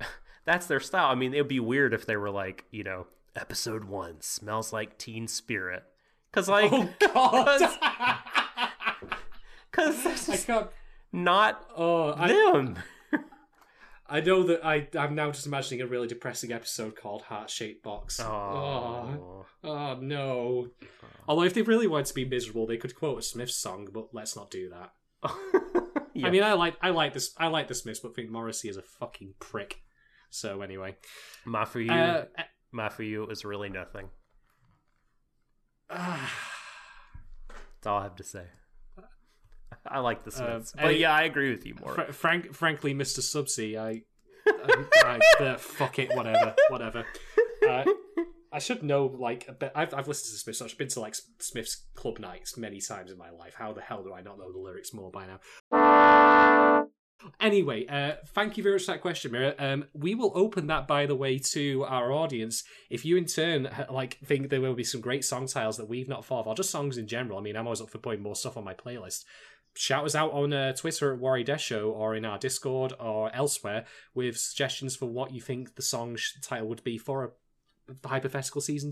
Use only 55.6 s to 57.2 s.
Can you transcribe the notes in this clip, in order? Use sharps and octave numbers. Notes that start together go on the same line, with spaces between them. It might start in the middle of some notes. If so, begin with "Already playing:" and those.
A3 B3 D4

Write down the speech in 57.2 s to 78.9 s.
Anyway, uh, thank you very much for that question, Mira. Um, we will open that by the way to our audience. If you in turn like think there will be some great song titles that we've not thought of, or just songs in general. I mean, I'm always up for putting more stuff on my playlist. Shout us out on uh, Twitter at Worry Show or in our Discord or elsewhere with suggestions for what you think the song title would be for a hypothetical season